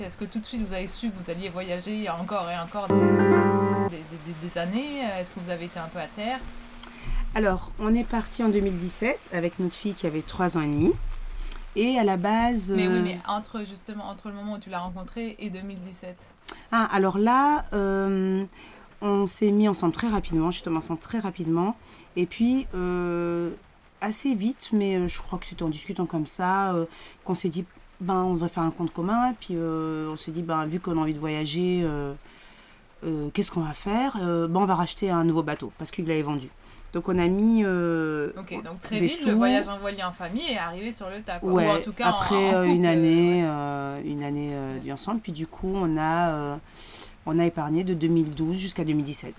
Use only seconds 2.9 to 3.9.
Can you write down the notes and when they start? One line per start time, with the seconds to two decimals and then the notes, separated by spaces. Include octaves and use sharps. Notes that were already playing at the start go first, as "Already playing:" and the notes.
Already playing: G#2 G3
3.01 F4
3.19 G4
3.31 F4
3.36 G4
3.73 G4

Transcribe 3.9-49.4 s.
des, des, années? Est-ce que vous avez été un peu à terre? Alors, on est parti en 2017 avec notre fille qui avait 3 ans et demi. Et à la base. Mais oui, euh, mais entre justement entre le moment où tu l'as rencontré et 2017. Ah, alors là, euh, on s'est mis ensemble très rapidement, je suis tombée ensemble très rapidement. Et puis, euh, assez vite, mais euh, je crois que c'était en discutant comme ça, euh, qu'on s'est dit, ben, on va faire un compte commun. Et puis, on s'est dit, ben, vu qu'on a envie de voyager, qu'est-ce qu'on va faire ben, On va racheter un nouveau bateau, parce qu'il l'avait vendu. Donc on a mis. ok, donc très vite, le voyage en voilier en famille est arrivé sur le tas. Ouais, en tout cas, après une année, une année ensemble. Puis du coup, on a on a épargné de 2012 jusqu'à 2017.